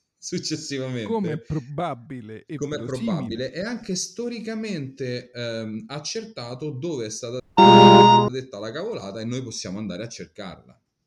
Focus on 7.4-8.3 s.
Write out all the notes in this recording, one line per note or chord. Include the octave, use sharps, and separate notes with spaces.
B2 G3 G#3 F4 A#5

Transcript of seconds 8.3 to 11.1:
detta la cavolata e noi possiamo andare a cercarla.